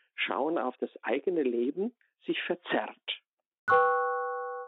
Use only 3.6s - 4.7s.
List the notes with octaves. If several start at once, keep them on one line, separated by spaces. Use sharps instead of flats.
B4 G5 C#6 E6 F#6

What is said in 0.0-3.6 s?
Schauen auf das eigene Leben sich verzerrt.